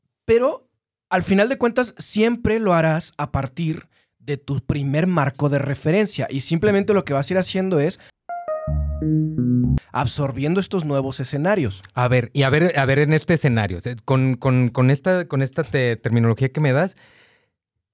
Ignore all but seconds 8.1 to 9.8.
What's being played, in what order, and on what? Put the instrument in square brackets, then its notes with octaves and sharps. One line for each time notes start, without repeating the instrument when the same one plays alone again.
[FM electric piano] F5
D#5
D2
D#3
B2
C#2